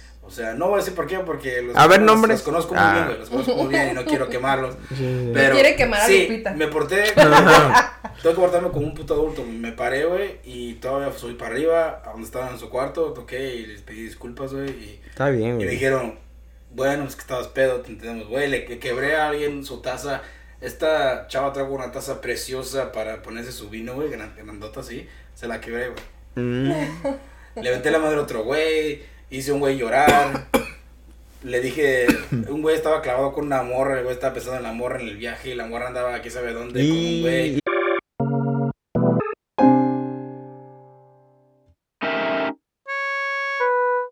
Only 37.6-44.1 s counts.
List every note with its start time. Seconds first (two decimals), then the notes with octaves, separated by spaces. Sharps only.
37.66 F4 G4 C#5 D5
38.20 C#3 A#3
38.95 B2 E3 G3 A3 B3
39.20 G#4 A4
39.58 C3 C4 D4 C5 G#5
42.02 A3 C#4 D#4 G4 A#4 E5
42.89 C#5
43.60 B4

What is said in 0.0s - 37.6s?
O sea, no voy a decir por qué, porque los, a ver, nombres. los conozco muy bien, ah. los conozco muy bien y no quiero quemarlos. Pero quiere quemar a sí, me porté, tengo que portarme como un puto adulto. Me paré, güey, y todavía subí para arriba, a donde estaban en su cuarto, toqué y les pedí disculpas, güey. Y, Está bien, güey. Y me dijeron, bueno, es que estabas pedo, te entendemos, güey, le quebré a alguien su taza. Esta chava trajo una taza preciosa para ponerse su vino, güey, grandota así. Se la quebré, güey. Mm. Le aventé la madre a otro güey hice un güey llorar. Le dije, un güey estaba clavado con una morra, el güey estaba pensando en la morra en el viaje y la morra andaba aquí sabe dónde y, con un güey.